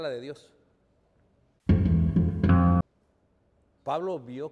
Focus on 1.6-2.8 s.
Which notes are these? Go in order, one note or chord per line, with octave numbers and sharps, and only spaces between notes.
F2
E2
F2
F#2
F2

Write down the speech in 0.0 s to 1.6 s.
a la de Dios.